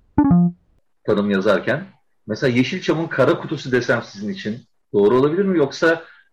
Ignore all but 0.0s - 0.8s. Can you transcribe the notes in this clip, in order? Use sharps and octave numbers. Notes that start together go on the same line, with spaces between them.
D4
C#4
F3